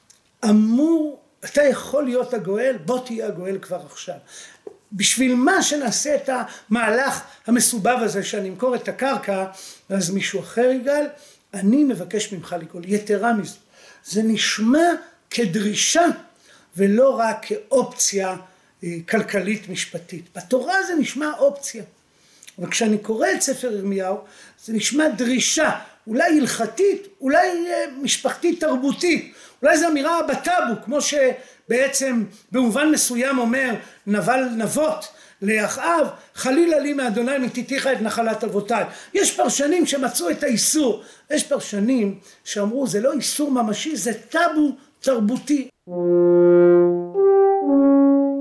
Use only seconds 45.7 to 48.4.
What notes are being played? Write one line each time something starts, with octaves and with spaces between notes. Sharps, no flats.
F3
G4
C#4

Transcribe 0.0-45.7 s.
אמור, אתה יכול להיות הגואל, בוא תהיה הגואל כבר עכשיו. בשביל מה שנעשה את המהלך המסובב הזה שאני אמכור את הקרקע ואז מישהו אחר יגאל, אני מבקש ממך לגאול. יתרה מזו, זה נשמע כדרישה ולא רק כאופציה אה, כלכלית משפטית. בתורה זה נשמע אופציה. אבל כשאני קורא את ספר ירמיהו זה נשמע דרישה, אולי הלכתית, אולי אה, משפחתית תרבותית, אולי זו אמירה בטאבו, כמו שבעצם במובן מסוים אומר נבל נבות לאחאב, חלילה לי מאדוני מתיתיך את נחלת אבותיי. יש פרשנים שמצאו את האיסור, יש פרשנים שאמרו זה לא איסור ממשי, זה טאבו תרבותי,